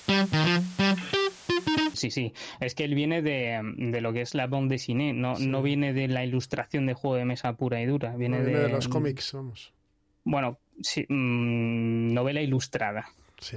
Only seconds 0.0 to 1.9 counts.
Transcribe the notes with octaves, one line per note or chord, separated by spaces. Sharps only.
G3
D#3
F3
G3
G4
F4
D#4
D#4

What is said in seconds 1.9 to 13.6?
sí, sí. Es que él viene de, de lo que es la bande dessinée, no, no viene de la ilustración de juego de mesa pura y dura. Viene, Viene de, de los cómics, vamos. Bueno, sí, mm, novela ilustrada. Sí,